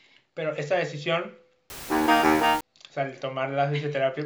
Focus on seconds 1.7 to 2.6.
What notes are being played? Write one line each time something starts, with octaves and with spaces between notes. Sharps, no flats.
D#2
D#3 A#3 D#4
D#2
D#3 A#3 D#4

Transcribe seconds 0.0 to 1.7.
Pero esta decisión,